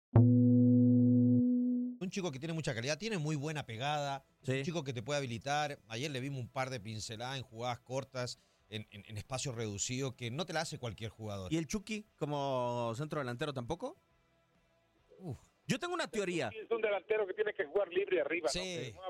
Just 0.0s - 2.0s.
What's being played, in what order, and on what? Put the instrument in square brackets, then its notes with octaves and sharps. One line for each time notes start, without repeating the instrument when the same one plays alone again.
[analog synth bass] A#2 [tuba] B3